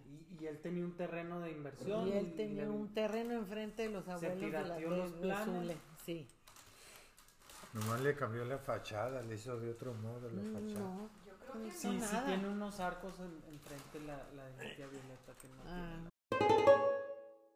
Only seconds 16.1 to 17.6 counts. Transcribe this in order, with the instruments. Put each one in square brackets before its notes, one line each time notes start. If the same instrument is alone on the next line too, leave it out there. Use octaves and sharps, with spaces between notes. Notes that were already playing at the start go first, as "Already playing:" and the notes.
[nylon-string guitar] C5
G#4
A4
G#4
C#5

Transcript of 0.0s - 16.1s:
Y, y él tenía un terreno de inversión. Y él tenía le- un terreno enfrente de los abuelos de la los. Zule. Sí. Nomás le cambió la fachada, le hizo de otro modo la fachada. No. Yo creo que Sí, no. sí nada. tiene unos arcos en, enfrente la, la de Violeta que no Ah, tiene nada.